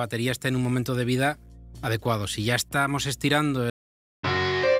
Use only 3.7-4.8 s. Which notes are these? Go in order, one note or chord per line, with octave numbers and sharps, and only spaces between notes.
F#2 C#3 F#4
C5 D5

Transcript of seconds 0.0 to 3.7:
batería esté en un momento de vida adecuado. Si ya estamos estirando